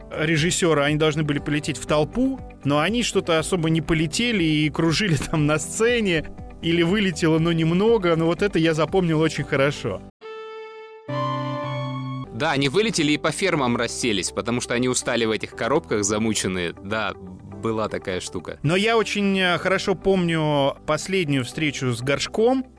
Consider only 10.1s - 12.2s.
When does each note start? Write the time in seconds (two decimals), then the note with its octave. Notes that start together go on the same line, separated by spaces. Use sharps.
10.22 A4
11.09 C3 D4 B5 C6
11.63 C3 C#6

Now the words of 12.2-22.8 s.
Да, они вылетели и по фермам расселись, потому что они устали в этих коробках замученные. Да, была такая штука. Но я очень э, хорошо помню последнюю встречу с Горшком.